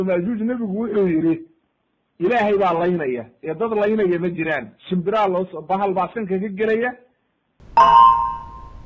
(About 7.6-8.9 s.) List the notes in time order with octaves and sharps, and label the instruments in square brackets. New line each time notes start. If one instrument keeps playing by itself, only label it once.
[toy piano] A#5 C6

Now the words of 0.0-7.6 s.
wamajuuj nebigu wuxuu yihi ilaahay baa laynaya ee dad laynaya ma jiraan. Shimbiraa loo bahal baa sanka ka gelaya